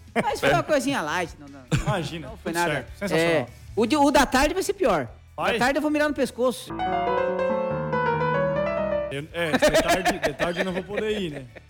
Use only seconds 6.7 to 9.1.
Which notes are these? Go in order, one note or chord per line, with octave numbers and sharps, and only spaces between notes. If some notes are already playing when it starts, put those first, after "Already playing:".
Already playing: A1
F#5
F#3
F5
F#3 B4
C5
F#3
C5
A3
D#2
A3 B4
A#4
D#2
B4
C2 C#5
C2 D5
E5
C2 D#5
D5